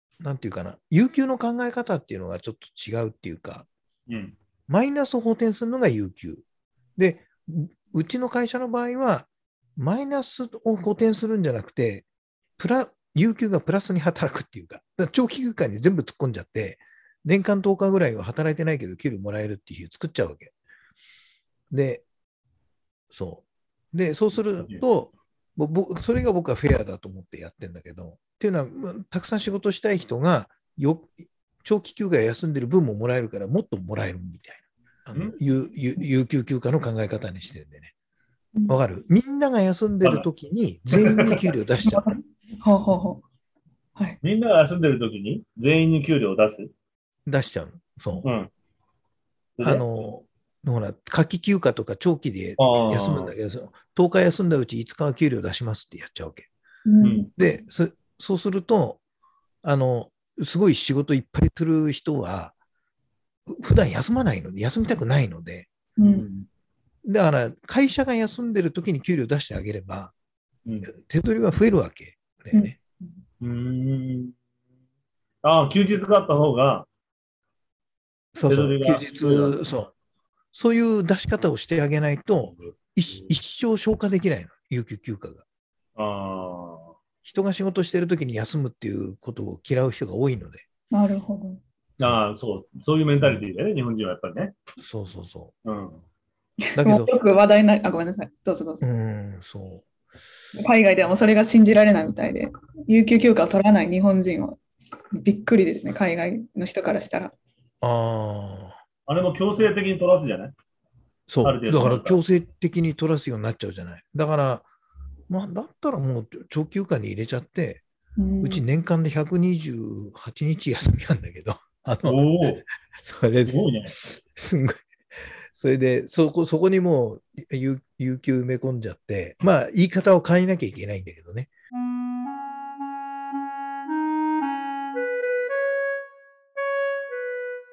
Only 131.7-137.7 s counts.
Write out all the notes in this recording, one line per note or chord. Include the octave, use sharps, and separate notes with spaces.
B3
C#4
C#4
C#4
D#4
C#4
B4
B4
C#5
C#5
B4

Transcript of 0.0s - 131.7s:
なんていうかな、有給の考え方っていうのがちょっと違うっていうか、うん。マイナスを補填するのが有給。で、ううちの会社の場合は、マイナスを補填するんじゃなくて、プラ、有給がプラスに働くっていうか、だから長期休暇に全部突っ込んじゃって、年間10日ぐらいは働いてないけど給料もらえるっていう日を作っちゃうわけ。で、そう。で、そうすると、それが僕はフェアだと思ってやってんだけど、っていうのは、うんたくさん仕事したい人が、よ、長期休暇休んでる分ももらえるから、もっともらえるみたいな。あのん有有有給休暇の考え方にしてるんでね。うんわかる？みんなが休んでる時に全員に給料出しちゃう。ほうほうほう。はい。みんなが休んでる時に全員に給料を出す？出しちゃうの。そう。うん。あの、ほら、夏季休暇とか長期で 休むんだけど、その10日休んだうち5日は給料出しますってやっちゃうわけ。ううんん。で、そそうすると、あの、すごい仕事いっぱいする人は、普段休まないので、休みたくないので、うん。だから会社が休んでる時に給料出してあげれば、うん。手取りは増えるわけだよね。うーん。ああ、休日があった方が、そうそう、休日、そう。そういう出し方をしてあげないと、一一生消化できないの、有給休暇が。あ人が仕事してる時に休むっていうことを嫌う人が多いので。なるほど。あ。ああ、そう。そういうメンタリティだよね、日本人はやっぱりね。そうそうそうん。う。だけど、もうよく話題になあ、ごめんなさい。どうぞどうぞう。ん、そ海外ではもうそれが信じられないみたいで、有給休暇を取らない日本人はびっくりですね、海外の人からしたら。う。ああ。あれも強制的に取らすじゃない？そう。だから強制的に取らすようになっちゃうじゃない。だから、まあ、だったらもう長休暇に入れちゃって、うんうち年間で128日休みなんだけど、 あの、それで、すごい。それで、そこ、そこにもう、有有給埋め込んじゃって、まあ、言い方を変えなきゃいけないんだけどね。